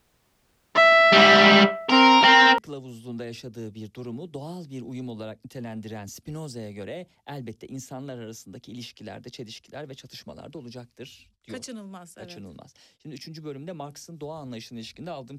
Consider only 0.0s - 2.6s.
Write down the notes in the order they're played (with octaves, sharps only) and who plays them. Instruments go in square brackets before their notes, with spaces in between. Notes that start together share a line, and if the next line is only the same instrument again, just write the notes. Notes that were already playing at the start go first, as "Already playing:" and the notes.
[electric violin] E5
[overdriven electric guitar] G#2 G3
[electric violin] C4 [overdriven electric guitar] A#4
[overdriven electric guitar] C4 [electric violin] A#4